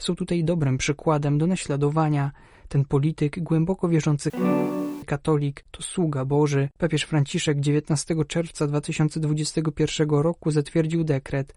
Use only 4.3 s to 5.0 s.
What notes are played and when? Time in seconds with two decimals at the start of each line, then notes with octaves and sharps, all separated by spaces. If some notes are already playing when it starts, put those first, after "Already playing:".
4.33 B3
4.37 F#3
4.41 D3
4.45 D4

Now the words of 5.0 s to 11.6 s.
katolik, to sługa Boży. Papież Franciszek 19 czerwca 2021 roku zatwierdził dekret